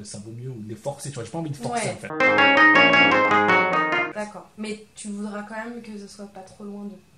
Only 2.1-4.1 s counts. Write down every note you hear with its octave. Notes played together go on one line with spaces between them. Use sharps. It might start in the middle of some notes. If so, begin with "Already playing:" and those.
Already playing: D#3
C4 C5
G#2
C#4 C#5
G#2
D#4 D#5
A#1 C#4 C#5
C#4 C#5
G#2
C4 C5
G#2
G#3 G#4
F2 F#3 F#4
D#3 D#4
F4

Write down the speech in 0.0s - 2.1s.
ça vaut mieux, ou de les forcer. Tu vois, j'ai pas envie de forcer Ouais, en fait.